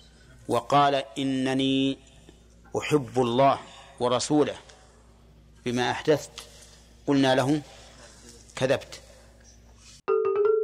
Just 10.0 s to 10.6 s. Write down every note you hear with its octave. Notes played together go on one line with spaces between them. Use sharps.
G4 A4
G4
G#4
A4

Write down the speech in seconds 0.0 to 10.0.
وقال إنني أحب الله ورسوله بما أحدثت قلنا له كذبت.